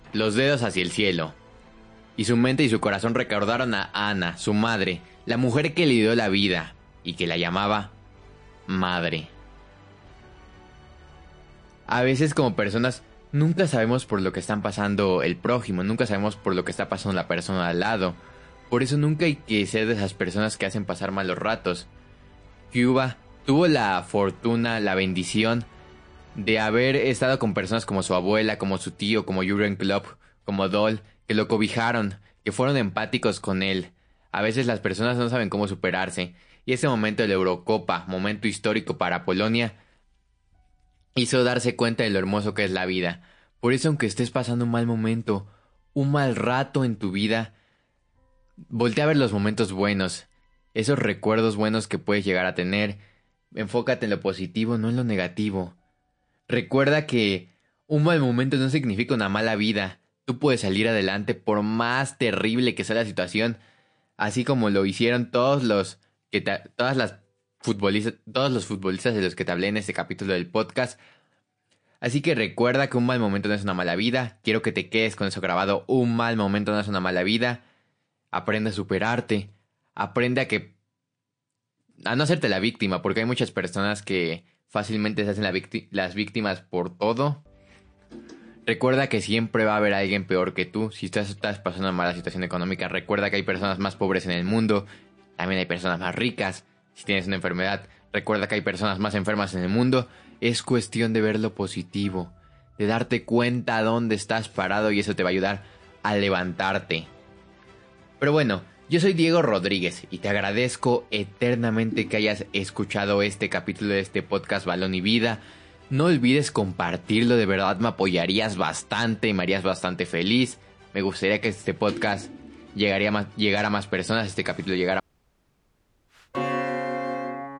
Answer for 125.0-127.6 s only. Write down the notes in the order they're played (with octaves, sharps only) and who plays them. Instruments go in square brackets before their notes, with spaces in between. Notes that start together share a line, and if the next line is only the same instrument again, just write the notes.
[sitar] C#3 [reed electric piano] B3 F#4 C#6 [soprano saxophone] C5 [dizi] F5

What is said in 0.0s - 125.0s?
los dedos hacia el cielo. Y su mente y su corazón recordaron a Ana, su madre, la mujer que le dio la vida y que la llamaba madre. A veces como personas nunca sabemos por lo que están pasando el prójimo, nunca sabemos por lo que está pasando la persona al lado. Por eso nunca hay que ser de esas personas que hacen pasar malos ratos. Cuba tuvo la fortuna, la bendición de haber estado con personas como su abuela, como su tío, como Jurgen Klopp, como Doll, que lo cobijaron, que fueron empáticos con él. A veces las personas no saben cómo superarse, y ese momento de la Eurocopa, momento histórico para Polonia, hizo darse cuenta de lo hermoso que es la vida. Por eso aunque estés pasando un mal momento, un mal rato en tu vida, Voltea a ver los momentos buenos, esos recuerdos buenos que puedes llegar a tener. Enfócate en lo positivo, no en lo negativo. Recuerda que un mal momento no significa una mala vida. Tú puedes salir adelante por más terrible que sea la situación, así como lo hicieron todos los que todas las futbolistas, todos los futbolistas de los que te hablé en este capítulo del podcast. Así que recuerda que un mal momento no es una mala vida. Quiero que te quedes con eso grabado. Un mal momento no es una mala vida aprende a superarte, aprende a que a no hacerte la víctima, porque hay muchas personas que fácilmente se hacen las víctimas por todo. Recuerda que siempre va a haber alguien peor que tú. Si estás, estás pasando una mala situación económica, recuerda que hay personas más pobres en el mundo. También hay personas más ricas. Si tienes una enfermedad, recuerda que hay personas más enfermas en el mundo. Es cuestión de ver lo positivo, de darte cuenta dónde estás parado y eso te va a ayudar a levantarte. Pero bueno, yo soy Diego Rodríguez y te agradezco eternamente que hayas escuchado este capítulo de este podcast Balón y Vida. No olvides compartirlo, de verdad me apoyarías bastante y me harías bastante feliz. Me gustaría que este podcast llegara a más personas, este capítulo llegara